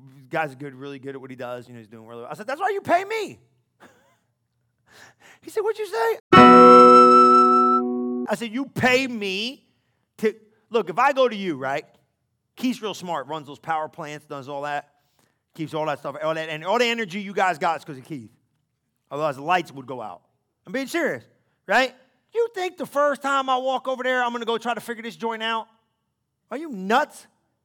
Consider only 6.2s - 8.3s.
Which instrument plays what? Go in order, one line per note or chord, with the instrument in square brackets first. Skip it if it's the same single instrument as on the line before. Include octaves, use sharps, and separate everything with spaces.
[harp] B3 F#4 [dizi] E6